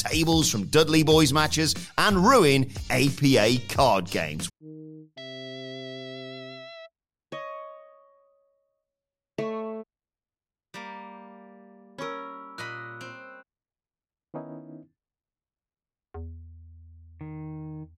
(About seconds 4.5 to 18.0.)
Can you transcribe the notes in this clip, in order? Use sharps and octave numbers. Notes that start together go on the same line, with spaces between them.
D#3
C3 E5
C#5 D#5
A3 C#5 E5
G3 A#3
C#4 A#4 B5 C#6 E6
A#2 D#5 B5 F#6
C4
D#3 B3 C#4 D#4 E4
E2
D#3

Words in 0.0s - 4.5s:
tables from Dudley Boys matches, and ruin APA card games.